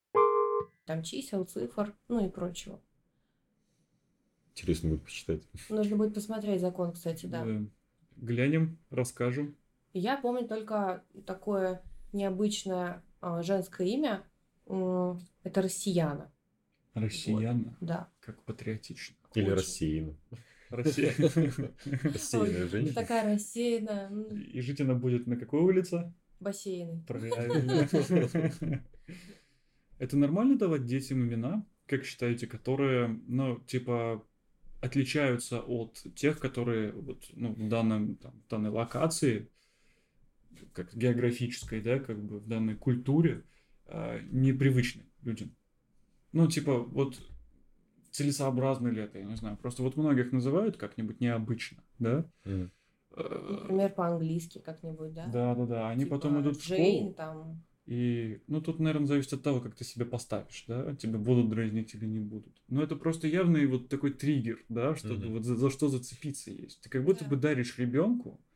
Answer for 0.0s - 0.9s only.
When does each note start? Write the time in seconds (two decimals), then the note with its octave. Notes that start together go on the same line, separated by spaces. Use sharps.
0.15 G#4 A#4 C6 D6